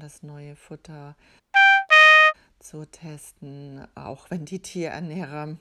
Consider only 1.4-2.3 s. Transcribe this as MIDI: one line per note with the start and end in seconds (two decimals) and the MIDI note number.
1.55 1.80 79
1.91 2.28 75